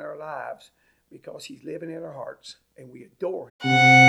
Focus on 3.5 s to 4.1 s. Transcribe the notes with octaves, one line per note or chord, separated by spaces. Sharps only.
C3 F#5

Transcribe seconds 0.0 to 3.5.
our lives because he's living in our hearts and we adore